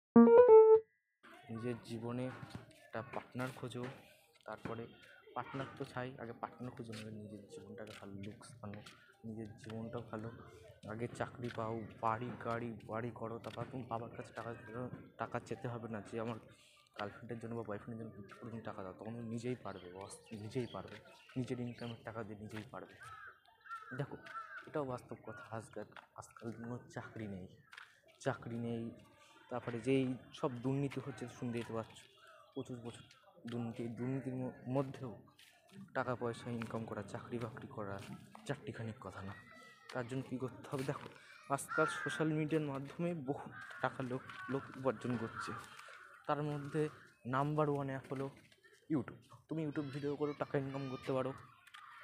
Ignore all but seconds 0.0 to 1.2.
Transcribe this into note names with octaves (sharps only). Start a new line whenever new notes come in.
A#3
A#4
B4
A4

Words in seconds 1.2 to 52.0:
নিজের জীবনে একটা পার্টনার খোঁজো। তারপরে পার্টনার তো চাই, আগে পার্টনার খুঁজো নেবে নিজের জীবনটাকে ভালো লুকস আনো। নিজের জীবনটা ভালো। আগে চাকরি পাও, বাড়ি, গাড়ি, বাড়ি করো, তারপর তুমি বাবার কাছে টাকা টাকা চেতে হবে না যে আমার গার্লফ্রেন্ডের জন্য বা বয়ফ্রেন্ডের জন্য gift করে টাকা দাও, তখন নিজেই পারবে নিজেই পারবে। নিজের ইনকামের টাকা দিয়ে নিজেই পারবে। দেখো, এটাও বাস্তব কথা। আজকাল আজকাল কোনো চাকরি নেই। চাকরি নেই, তারপরে যেই সব দুর্নীতি হচ্ছে শুনতেই তো পাচ্ছ। প্রচুর প্রচুর দুর্নীতি, দুর্নীতির মধ্যেও টাকা পয়সা ইনকাম করা, চাকরি বাকরি করা চারটিখানিক কথা না। তার জন্য কী করতে হবে? দেখো, আজকাল সোশ্যাল মিডিয়ার মাধ্যমে বহু টাকা লোক লোক উপার্জন করছে। তার মধ্যে নাম্বার ওয়ান অ্যাপ হলো ইউটিউব তুমি ইউটিউব ভিডিও করে টাকা ইনকাম করতে পারো।